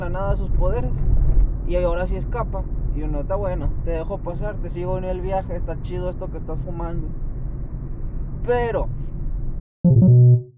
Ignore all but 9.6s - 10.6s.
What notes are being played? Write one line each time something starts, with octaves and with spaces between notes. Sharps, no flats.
F3
C3
A#2
F#3
B2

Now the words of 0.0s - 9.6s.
la nada sus poderes. Y ahora sí escapa. Y uno está bueno, te dejo pasar, te sigo en el viaje, está chido esto que estás fumando. Pero,